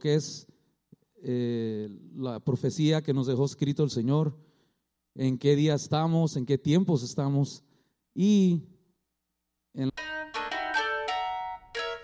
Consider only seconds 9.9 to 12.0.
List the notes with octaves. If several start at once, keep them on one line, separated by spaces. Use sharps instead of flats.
D#4 D#5 B5
A3 A#3 D4 D#5
D#4 E4 F#4 G4
A4 D5 A5 G6
E5 F#5 A#5
A#4 C#5 E5